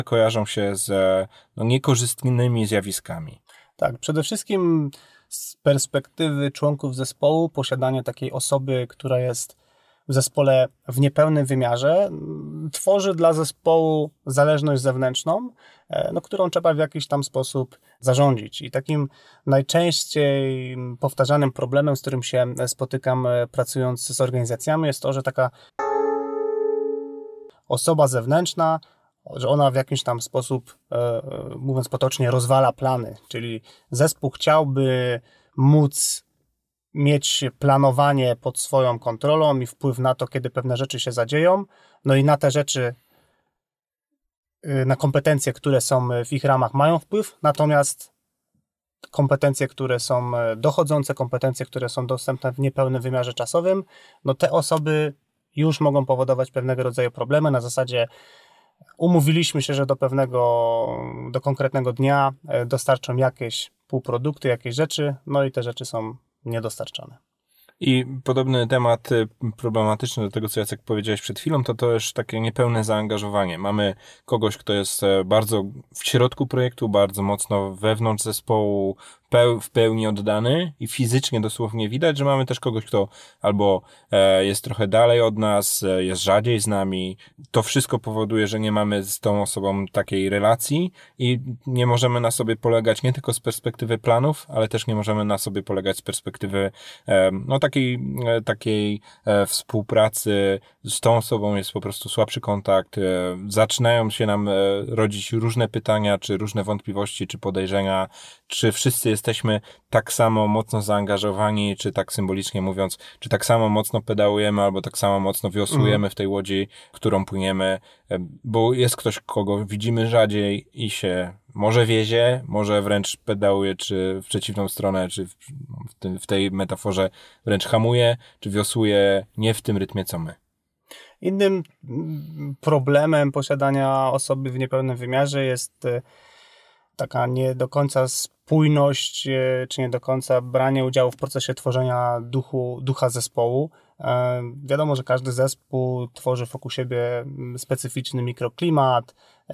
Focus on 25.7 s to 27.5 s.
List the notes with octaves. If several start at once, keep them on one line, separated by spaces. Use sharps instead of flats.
C#4 G#4 A4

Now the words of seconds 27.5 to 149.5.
osoba zewnętrzna że ona w jakiś tam sposób, e, mówiąc potocznie, rozwala plany. Czyli zespół chciałby móc mieć planowanie pod swoją kontrolą i wpływ na to, kiedy pewne rzeczy się zadzieją, no i na te rzeczy, y, na kompetencje, które są w ich ramach, mają wpływ, natomiast kompetencje, które są e, dochodzące, kompetencje, które są dostępne w niepełnym wymiarze czasowym, no te osoby już mogą powodować pewnego rodzaju problemy. Na zasadzie umówiliśmy się, że do pewnego, do konkretnego dnia dostarczą jakieś półprodukty, jakieś rzeczy, no i te rzeczy są niedostarczane. I podobny temat y, problematyczny do tego, co Jacek powiedziałeś przed chwilą, to też takie niepełne zaangażowanie. Mamy kogoś, kto jest e, bardzo w środku projektu, bardzo mocno wewnątrz zespołu, w pełni oddany i fizycznie dosłownie widać, że mamy też kogoś, kto albo e, jest trochę dalej od nas, e, jest rzadziej z nami. To wszystko powoduje, że nie mamy z tą osobą takiej relacji i nie możemy na sobie polegać nie tylko z perspektywy planów, ale też nie możemy na sobie polegać z perspektywy e, no takiej, takiej współpracy z tą osobą jest po prostu słabszy kontakt. Zaczynają się nam rodzić różne pytania, czy różne wątpliwości, czy podejrzenia, czy wszyscy jesteśmy tak samo mocno zaangażowani, czy tak symbolicznie mówiąc, czy tak samo mocno pedałujemy, albo tak samo mocno wiosłujemy mhm. w tej łodzi, którą płyniemy, bo jest ktoś, kogo widzimy rzadziej i się może wiezie, może wręcz pedałuje, czy w przeciwną stronę, czy w, w tej metaforze wręcz hamuje, czy wiosłuje nie w tym rytmie, co my. Innym problemem posiadania osoby w niepełnym wymiarze jest e, taka nie do końca spójność, e, czy nie do końca branie udziału w procesie tworzenia duchu, ducha zespołu. E, wiadomo, że każdy zespół tworzy wokół siebie specyficzny mikroklimat,